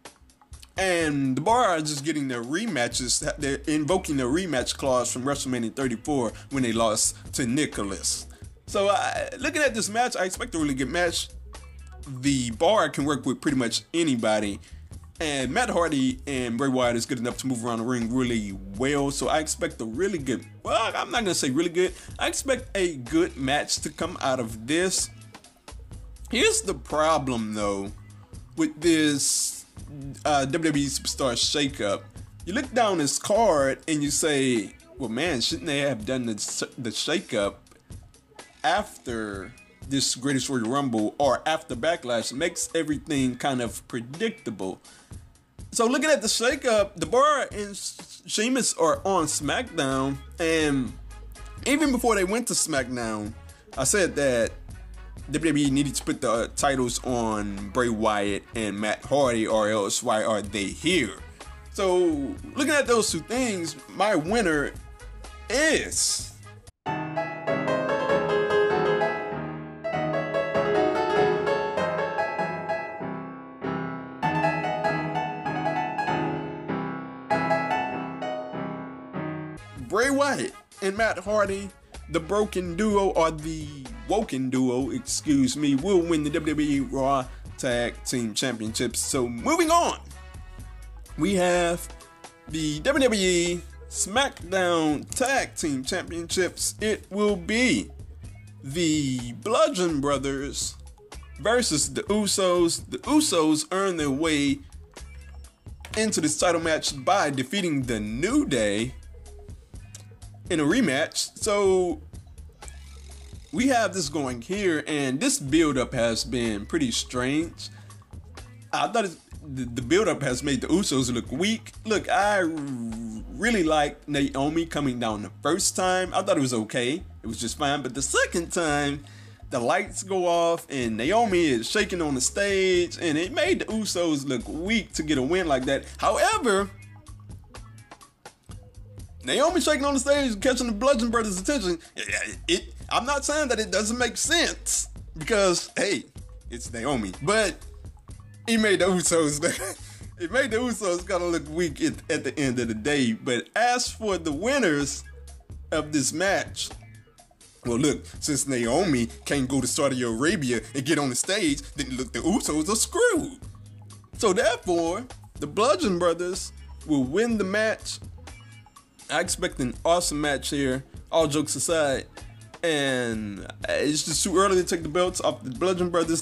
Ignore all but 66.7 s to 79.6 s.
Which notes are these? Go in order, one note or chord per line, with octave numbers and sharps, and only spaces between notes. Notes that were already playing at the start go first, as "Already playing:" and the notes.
C2 C3 D#3 F#5 A5
E5 G#5
C2 C3 D#3 C#5 E5
C5 D#5
A4 C#5
C5
D#2 C#3 E3 A4 C#5
G#4 C5
G#4 C5
D#2 C#3 E3 F#4 A4
G#4 C5
E5 G#5
D#2 D#3
E5
D#2 D#3 D#5 F#5
C#5 E5
C#5 E5
C#2 C#3 E3 C#5 E5
G#4
D#4 F#4
F#4 A4
G#4
C#2 C#3 E3 F#4 A4
A4 C#5
F#2 E3 C5 D#5
A4 C#5
E5 G#5
F#2 E3 E5 G#5
E5 G#5
C2 C3 E3
C2 C3 E3
E2 D#3 F#5 A5
A5
E5 G#5
D#5 F#5
E2 D#3 E5 G#5
F#5 A5
C#2 C3 D#3 G#5
F#5
E5 G#5
F#5 A5
G#5
C#2 C3 D#3 F#5 A5
C2 C3 E3
C2 C3 E3 E5 G#5
E5 G#5
F#5 A5
C2 C3 E3
D#5 F#5
C2 C3 E3
F#2 D#3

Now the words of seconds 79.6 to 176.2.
Bray Wyatt and Matt Hardy, the broken duo or the woken duo, excuse me, will win the WWE Raw Tag Team Championships. So moving on, we have the WWE SmackDown Tag Team Championships. It will be the Bludgeon Brothers versus the Usos. The Usos earn their way into this title match by defeating the New Day in a rematch. So we have this going here, and this build up has been pretty strange. I thought the, the build up has made the Usos look weak. Look, I really like Naomi coming down the first time. I thought it was okay, it was just fine. But the second time, the lights go off and Naomi is shaking on the stage, and it made the Usos look weak to get a win like that. However, Naomi shaking on the stage, catching the Bludgeon Brothers' attention. It, it, I'm not saying that it doesn't make sense because hey, it's Naomi, but he made the Usos. it made the Usos kind of look weak at, at the end of the day. But as for the winners of this match, well, look, since Naomi can't go to Saudi Arabia and get on the stage, then look, the Usos are screwed. So therefore, the Bludgeon Brothers will win the match I expect an awesome match here, all jokes aside. And uh, it's just too early to take the belts off the Bludgeon Brothers.